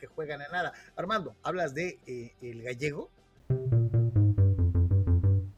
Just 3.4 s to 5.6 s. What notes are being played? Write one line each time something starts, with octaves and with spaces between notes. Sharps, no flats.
C3
A#2
A#2
G#2
G2
F2
F2
G2
F2
G2